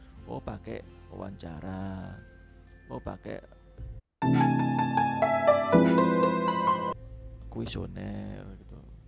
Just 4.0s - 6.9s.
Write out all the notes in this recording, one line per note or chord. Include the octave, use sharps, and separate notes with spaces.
C3 E3 A3 D4 A5
G#5
A5
A5
G#5
E5
D5
F3 G#3 C4 E4 B4
C5
C5
B5
C6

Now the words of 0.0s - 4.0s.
Oh, pakai wawancara. Oh, pakai